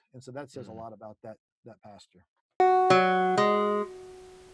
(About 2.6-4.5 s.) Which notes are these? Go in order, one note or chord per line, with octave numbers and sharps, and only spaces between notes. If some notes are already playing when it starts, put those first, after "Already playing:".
Already playing: F#4
F#3
G#3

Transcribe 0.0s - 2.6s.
and so that says mm-hmm. a lot about that that pastor.